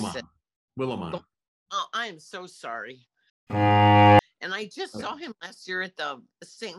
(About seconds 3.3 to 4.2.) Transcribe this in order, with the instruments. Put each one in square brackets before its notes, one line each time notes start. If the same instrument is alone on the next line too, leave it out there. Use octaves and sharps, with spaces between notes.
[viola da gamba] G#2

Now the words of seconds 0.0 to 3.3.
Willimon. Oh, I am so sorry.